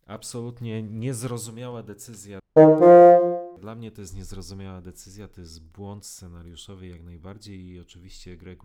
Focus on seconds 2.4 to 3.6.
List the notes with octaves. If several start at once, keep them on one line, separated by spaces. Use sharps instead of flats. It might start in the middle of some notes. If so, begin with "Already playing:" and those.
D#3
F3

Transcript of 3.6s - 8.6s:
Dla mnie to jest niezrozumiała decyzja, to jest błąd scenariuszowy jak najbardziej i oczywiście Greg